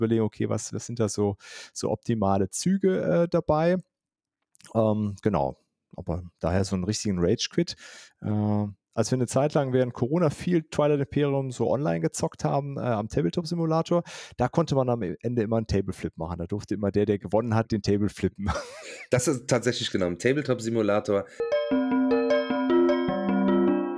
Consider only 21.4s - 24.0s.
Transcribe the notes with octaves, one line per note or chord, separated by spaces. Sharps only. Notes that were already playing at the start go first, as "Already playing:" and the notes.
Already playing: A#4
D5
C4
C4
A#4
D5
C4
F4
D5
G3
C4
F4
D4